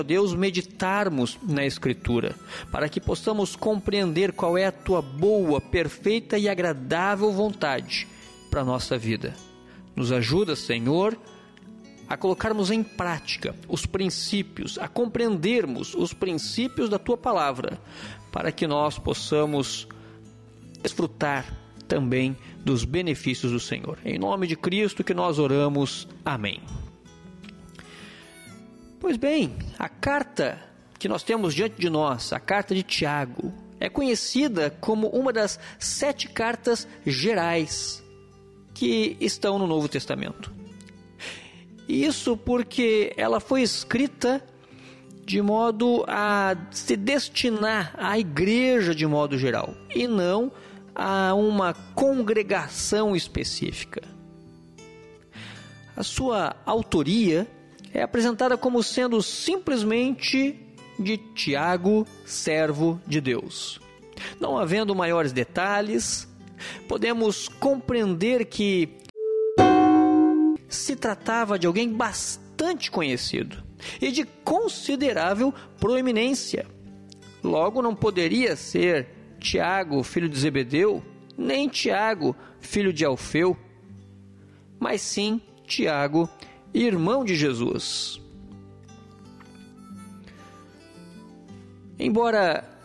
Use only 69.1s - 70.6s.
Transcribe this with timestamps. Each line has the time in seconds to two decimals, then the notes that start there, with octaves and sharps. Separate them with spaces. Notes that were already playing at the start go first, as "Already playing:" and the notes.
69.16 A4
69.58 D#4 F#4 C5